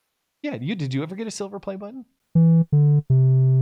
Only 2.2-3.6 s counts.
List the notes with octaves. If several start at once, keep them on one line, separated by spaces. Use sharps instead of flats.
E3
D3
C3